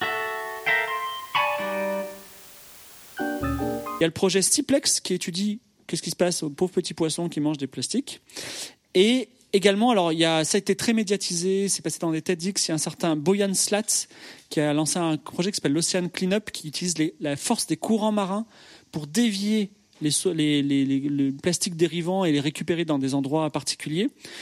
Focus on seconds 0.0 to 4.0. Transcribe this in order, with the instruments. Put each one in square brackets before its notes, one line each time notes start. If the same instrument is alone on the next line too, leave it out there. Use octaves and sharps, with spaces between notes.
[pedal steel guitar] F#4 A4 E5
A4 A#4 E5 F5 G5
C6
D5 G#5 A5 B5 C#6
G3 D#4 F#4 D5
[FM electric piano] A#3 D4 F#4 G5 F#6 G6
D2 A#2 C#4 D#6 E6 A6
A#3 D4 G#4 G5
C6 D#6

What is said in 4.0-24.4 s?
y a le projet Stiplex qui étudie qu'est-ce qui se passe aux pauvres petits poissons qui mangent des plastiques. Et également, alors il y a, ça a été très médiatisé, c'est passé dans des TEDx. Il y a un certain Boyan Slat qui a lancé un projet qui s'appelle l'Ocean Cleanup, qui utilise la force des courants marins pour dévier les, les, les, les- le plastique dérivant et les récupérer dans des endroits particuliers.